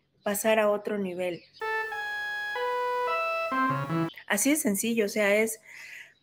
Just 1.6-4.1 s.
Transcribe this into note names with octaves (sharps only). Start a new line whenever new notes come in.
A4
G#5
B4
E5
C4
C#3
E3